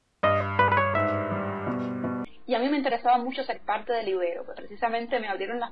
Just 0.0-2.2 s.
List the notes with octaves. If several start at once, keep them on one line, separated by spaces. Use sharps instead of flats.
G2 D#5
G2 B4
B4
C#5
G#2 E5
G3
B2
B2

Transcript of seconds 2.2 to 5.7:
Y a mí me interesaba mucho ser parte del Libero, pues precisamente me abrieron las